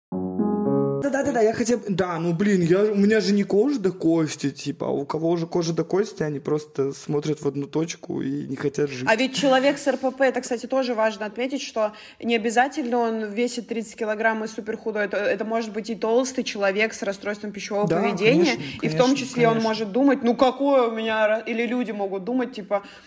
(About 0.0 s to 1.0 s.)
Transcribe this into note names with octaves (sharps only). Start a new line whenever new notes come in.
F#2
G#3
C#3